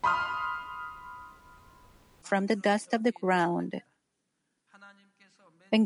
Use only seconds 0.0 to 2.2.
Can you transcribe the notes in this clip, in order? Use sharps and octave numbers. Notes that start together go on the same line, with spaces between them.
B5 C6 D#6 F6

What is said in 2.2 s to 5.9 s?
from the dust of the ground. When